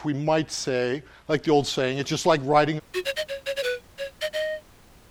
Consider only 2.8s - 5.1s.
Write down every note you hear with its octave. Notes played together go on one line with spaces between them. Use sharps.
F#4
C#5
D#5
C#5
C#5
C#5
B4
C#5
D#5
D#5